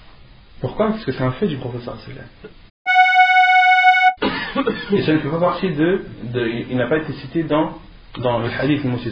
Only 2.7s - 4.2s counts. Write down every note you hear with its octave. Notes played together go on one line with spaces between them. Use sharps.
F#5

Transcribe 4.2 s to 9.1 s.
Et ça ne fait pas partie de, de il n'a pas été cité dans, dans le hadith de Moussa